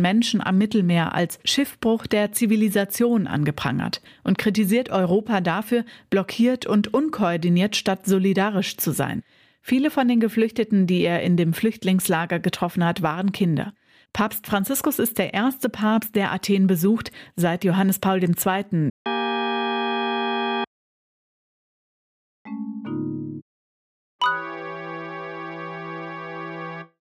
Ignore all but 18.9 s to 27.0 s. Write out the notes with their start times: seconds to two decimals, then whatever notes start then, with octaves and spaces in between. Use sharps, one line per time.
19.06 A#3 G4 G#5
22.45 G#3 A3 C#4
22.85 A2 D3 A#3 B3 D#4 F4
24.22 E3 G4 C#5 B5 D#6 F#6